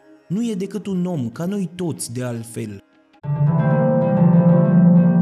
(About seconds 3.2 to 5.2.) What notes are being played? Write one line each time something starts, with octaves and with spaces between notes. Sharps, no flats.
D3
D3
C3 E3
A3 C4
G3 A#3
G3 A#3
D3 F3
E3 G3
F3 A3
G3 A#3
G3 A#3